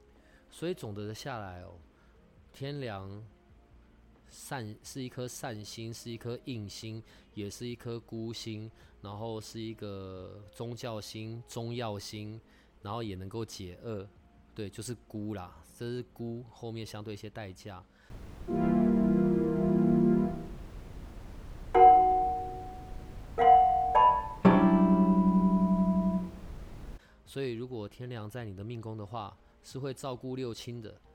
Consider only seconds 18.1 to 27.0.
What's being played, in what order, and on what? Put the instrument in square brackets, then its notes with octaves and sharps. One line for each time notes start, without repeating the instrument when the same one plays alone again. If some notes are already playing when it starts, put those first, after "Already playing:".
[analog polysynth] E3 G3 A#3 E4 F4
[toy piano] D#4 F#4 A#4 F#5 C6
A#4 F5 F#5 C6
D5 D#5 A5 B5 C#6
[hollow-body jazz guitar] F#3 G3 C#4 D4 E4 G4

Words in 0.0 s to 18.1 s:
所以总的下来哦，天梁。善是一颗善心，是一颗印心，也是一颗孤心，然后是一个宗教心、中药心，然后也能够解厄，对，就是孤啦，这是孤后面相对一些代价。